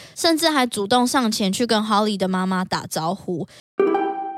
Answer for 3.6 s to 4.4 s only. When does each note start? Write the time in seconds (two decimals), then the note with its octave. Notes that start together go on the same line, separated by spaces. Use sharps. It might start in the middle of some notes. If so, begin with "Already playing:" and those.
3.80 G4
3.87 E4
3.94 G5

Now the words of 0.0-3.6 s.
甚至还主动上前去跟 Holly 的妈妈打招呼。